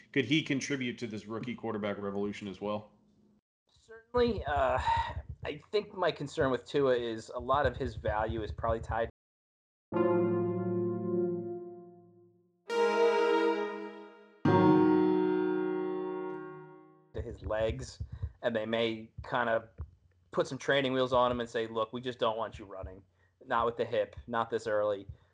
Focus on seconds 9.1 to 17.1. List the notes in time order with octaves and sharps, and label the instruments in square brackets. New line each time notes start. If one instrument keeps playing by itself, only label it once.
[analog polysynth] A2 F3 F#3 F4
[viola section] G#3 E4 [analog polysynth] A#4
[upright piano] D#3 F#3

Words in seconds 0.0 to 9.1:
could he contribute to this rookie quarterback revolution as well? Certainly. Uh, I think my concern with Tua is a lot of his value is probably tied